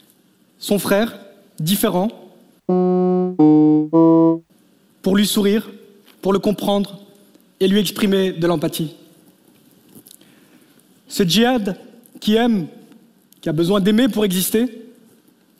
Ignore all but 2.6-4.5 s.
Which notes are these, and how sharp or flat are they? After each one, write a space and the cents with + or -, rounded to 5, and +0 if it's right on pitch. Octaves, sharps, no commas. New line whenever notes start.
F#3 -30
D#3 -35
E3 -10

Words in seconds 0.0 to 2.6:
son frère, différent,